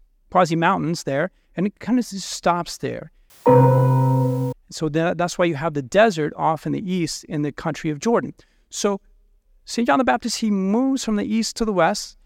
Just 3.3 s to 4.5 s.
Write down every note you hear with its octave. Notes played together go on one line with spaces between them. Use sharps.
C3 C4 B4 A#5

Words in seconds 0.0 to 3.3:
quasi mountains there, and it kind of just stops there.